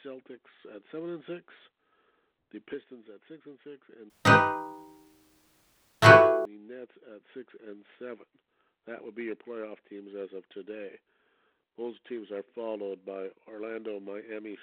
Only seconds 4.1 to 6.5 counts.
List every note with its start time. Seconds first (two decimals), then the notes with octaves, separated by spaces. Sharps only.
4.25 D#4 G4 B4
6.02 A3 E4 F#4 G4 B4